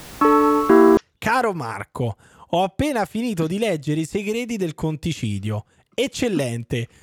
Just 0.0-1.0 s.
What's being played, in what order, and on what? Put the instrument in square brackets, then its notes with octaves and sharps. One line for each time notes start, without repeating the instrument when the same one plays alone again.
[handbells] D4 A4 C#6 E6
A#3 E4 G4